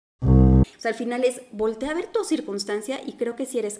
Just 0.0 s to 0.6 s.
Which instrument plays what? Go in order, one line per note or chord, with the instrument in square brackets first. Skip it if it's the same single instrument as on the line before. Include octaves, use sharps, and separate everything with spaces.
[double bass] C2